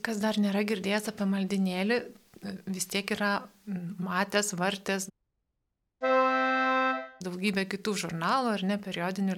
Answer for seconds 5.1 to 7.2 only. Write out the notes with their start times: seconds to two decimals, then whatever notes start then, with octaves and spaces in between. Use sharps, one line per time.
6.03 C4 C5 E5